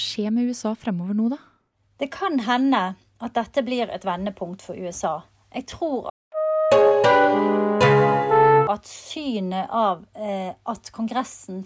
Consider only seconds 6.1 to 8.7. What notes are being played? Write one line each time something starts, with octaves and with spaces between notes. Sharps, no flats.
D#5
G#4 C#5
D4 G4 B4
G#3
C#3 F4 B4
A4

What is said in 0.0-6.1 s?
å skje med USA fremover nå, da? Det kan hende at dette blir et vendepunkt for USA. Jeg tror